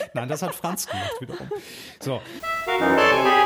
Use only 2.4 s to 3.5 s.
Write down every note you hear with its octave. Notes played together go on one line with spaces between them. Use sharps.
E5
F#4 A#4 F5
F#2 E3 D#4
A4 C#5 D5 A5 C6 D6
C3 G#5
G4 G#4 G#5 B5